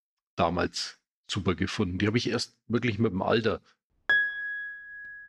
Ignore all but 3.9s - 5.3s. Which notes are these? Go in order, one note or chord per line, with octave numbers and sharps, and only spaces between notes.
G#6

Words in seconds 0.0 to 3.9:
damals super gefunden. Die habe ich erst wirklich mit dem Alter